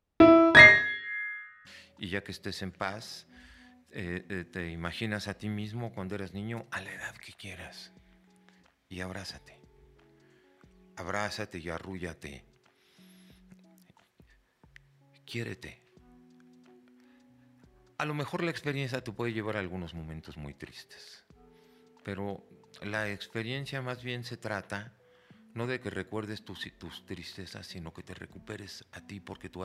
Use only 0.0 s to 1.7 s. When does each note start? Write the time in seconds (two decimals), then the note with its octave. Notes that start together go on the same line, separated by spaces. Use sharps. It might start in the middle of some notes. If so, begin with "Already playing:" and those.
0.20 E4
0.55 G#6 A#6 C7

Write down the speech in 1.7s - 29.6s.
y ya que estés en paz, eh, eh, te imaginas a ti mismo cuando eras niño a la edad que quieras y abrázate. Abrázate y arrúllate. Quiérete. A lo mejor la experiencia te puede llevar a algunos momentos muy tristes, pero la experiencia más bien se trata no de que recuerdes tus, tus tristezas, sino que te recuperes a ti porque tu